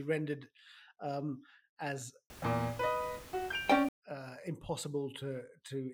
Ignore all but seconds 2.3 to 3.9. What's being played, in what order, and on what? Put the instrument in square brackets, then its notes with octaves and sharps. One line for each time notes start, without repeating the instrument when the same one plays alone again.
[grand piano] E2 A#2
B4 D#5
F#4
G6 D7 F7
[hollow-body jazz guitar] C#4 D5 G5